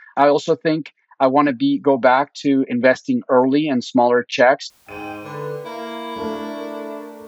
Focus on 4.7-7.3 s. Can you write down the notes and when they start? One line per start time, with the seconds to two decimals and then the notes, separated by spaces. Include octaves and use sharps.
4.89 G#2 G5 D#7
5.24 D3 B4
5.65 A#3 E4
6.16 A3 D4 A#4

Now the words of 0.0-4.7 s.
I also think I want to be go back to investing early and smaller checks